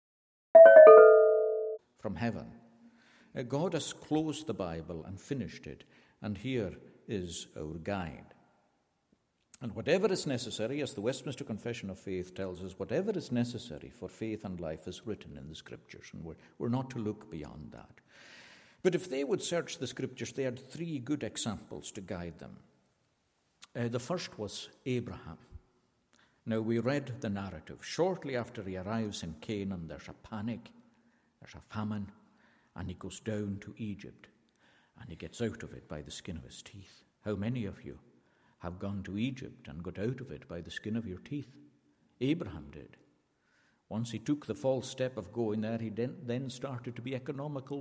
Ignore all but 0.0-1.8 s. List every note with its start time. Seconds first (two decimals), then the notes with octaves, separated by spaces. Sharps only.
0.55 E5
0.66 C#5
0.76 D#5
0.87 A4
0.97 B4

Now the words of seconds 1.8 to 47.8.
from heaven. Uh, God has closed the Bible and finished it, and here is our guide. And whatever is necessary, as the Westminster Confession of Faith tells us, whatever is necessary for faith and life is written in the Scriptures, and we're, we're not to look beyond that. But if they would search the Scriptures, they had three good examples to guide them. Uh, the first was Abraham. Now, we read the narrative. Shortly after he arrives in Canaan, there's a panic, there's a famine, and he goes down to Egypt. and he gets out of it by the skin of his teeth. How many of you have gone to Egypt and got out of it by the skin of your teeth? Abraham did. Once he took the false step of going there, he then started to be economical